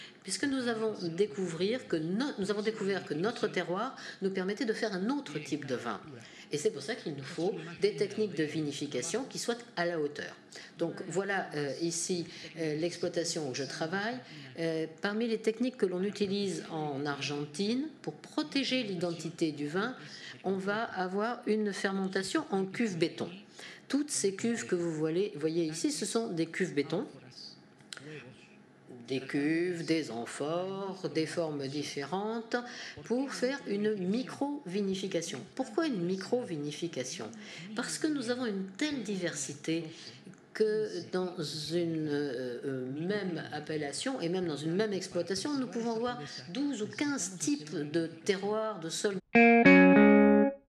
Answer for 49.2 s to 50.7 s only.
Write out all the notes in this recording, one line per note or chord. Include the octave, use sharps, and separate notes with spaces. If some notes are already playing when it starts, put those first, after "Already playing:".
A#3
F#3 C#4
G#3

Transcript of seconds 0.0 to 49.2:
puisque nous avons, découvert que nous avons découvert que notre terroir nous permettait de faire un autre type de vin. Et c'est pour ça qu'il nous faut des techniques de vinification qui soient à la hauteur. Donc voilà euh, ici euh, l'exploitation où je travaille. Euh, parmi les techniques que l'on utilise en Argentine pour protéger l'identité du vin, on va avoir une fermentation en cuve béton. Toutes ces cuves que vous voyez, voyez ici, ce sont des cuves béton des cuves, des amphores, des formes différentes, pour faire une micro-vinification. Pourquoi une micro-vinification? Parce que nous avons une telle diversité que dans une euh, euh, même appellation et même dans une même exploitation, nous pouvons avoir 12 ou 15 types de terroirs, de sols